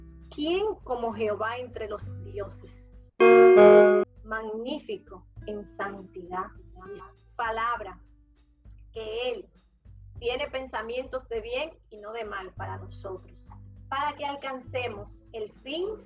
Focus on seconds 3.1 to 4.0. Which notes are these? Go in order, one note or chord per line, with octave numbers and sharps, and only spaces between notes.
A#3 F#4
G#3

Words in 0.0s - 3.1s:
¿Quién como Jehová entre los dioses?